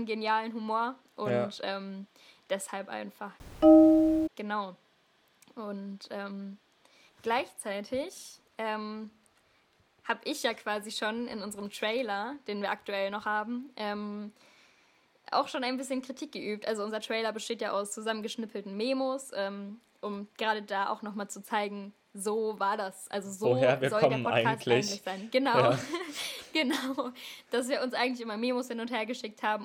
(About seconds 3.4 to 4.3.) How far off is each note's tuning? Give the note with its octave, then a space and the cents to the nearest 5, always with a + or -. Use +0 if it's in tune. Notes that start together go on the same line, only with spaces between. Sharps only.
D#4 +40 D#5 +0 G5 +0